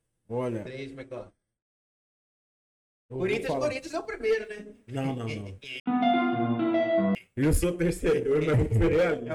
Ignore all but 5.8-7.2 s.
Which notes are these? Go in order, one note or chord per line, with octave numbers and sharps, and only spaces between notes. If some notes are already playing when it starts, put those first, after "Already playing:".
B3
F5
F4
A#2
E4
E5
G2